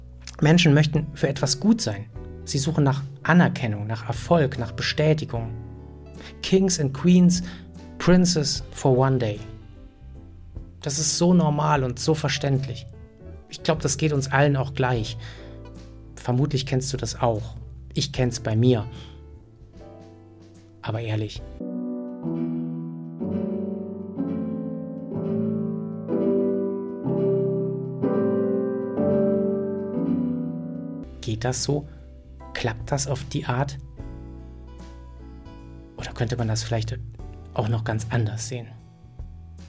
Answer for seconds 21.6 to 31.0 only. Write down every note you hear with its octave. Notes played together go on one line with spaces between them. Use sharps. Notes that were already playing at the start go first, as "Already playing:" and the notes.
Already playing: F#3 B3 D4
E3 B3 E4
G2 F#3 A3
F#2 E3 A3 C4
A2 E3 G3
G3 B3 E4 B4
C3 E3 G3
A2 G3 C4 G4 B4
G2 D3 A3 D4 G4
F#2 E3 B3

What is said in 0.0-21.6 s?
Menschen möchten für etwas gut sein. Sie suchen nach Anerkennung, nach Erfolg, nach Bestätigung. Kings and Queens, Princes for one day. Das ist so normal und so verständlich. Ich glaube, das geht uns allen auch gleich. Vermutlich kennst du das auch. Ich kenn's bei mir. Aber ehrlich,